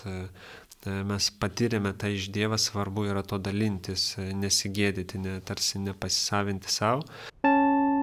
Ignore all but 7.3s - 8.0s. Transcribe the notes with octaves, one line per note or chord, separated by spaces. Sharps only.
C#4 A5